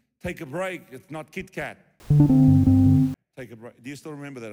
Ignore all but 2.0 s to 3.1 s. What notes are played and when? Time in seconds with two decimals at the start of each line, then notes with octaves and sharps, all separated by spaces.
2.10 D3
2.20 D4
2.29 D3 C4
2.48 G2
2.67 G2 C4
2.86 D3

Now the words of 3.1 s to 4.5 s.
Take a break. Do you still remember that?